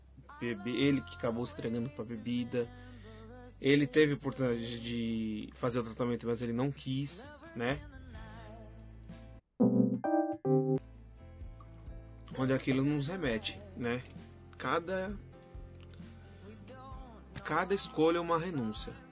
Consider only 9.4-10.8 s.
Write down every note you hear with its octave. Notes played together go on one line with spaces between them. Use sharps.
B2 G3 A3 B3 C4
D#4 E4 D5 G5
D3 C4 G4